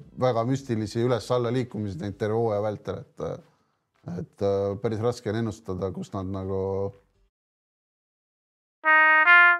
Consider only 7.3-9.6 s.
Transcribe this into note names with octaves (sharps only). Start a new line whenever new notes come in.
D#4
F4